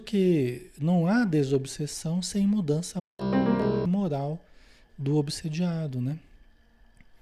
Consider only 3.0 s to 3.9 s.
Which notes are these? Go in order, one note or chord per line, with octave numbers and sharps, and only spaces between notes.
C2
C4
A#3
C2 G#3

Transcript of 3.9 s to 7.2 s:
moral do obsediado, né?